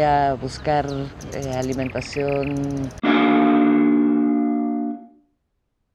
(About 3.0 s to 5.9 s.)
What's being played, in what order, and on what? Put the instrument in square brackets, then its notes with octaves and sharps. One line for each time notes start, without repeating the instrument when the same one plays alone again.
[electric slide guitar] A#3 D4 F#4 E5 F5 G#5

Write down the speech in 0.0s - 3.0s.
a buscar eh, alimentación